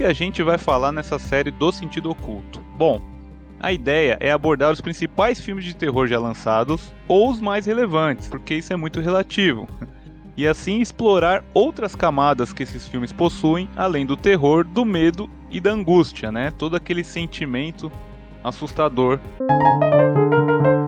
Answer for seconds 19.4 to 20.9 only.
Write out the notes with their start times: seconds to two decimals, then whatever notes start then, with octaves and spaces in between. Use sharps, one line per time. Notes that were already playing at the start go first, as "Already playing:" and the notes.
Already playing: C4
19.49 D3 G#5
19.60 A#5
19.65 G#5
19.71 D3
19.81 D#5
19.92 D3 D5
19.99 C5
20.15 D3 G#4
20.32 A#4
20.37 D3
20.48 A#4
20.60 D3 C5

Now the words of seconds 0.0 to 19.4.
a gente vai falar nessa série do Sentido Oculto? Bom, a ideia é abordar os principais filmes de terror já lançados ou os mais relevantes, porque isso é muito relativo e assim explorar outras camadas que esses filmes possuem, além do terror, do medo e da angústia, né? Todo aquele sentimento assustador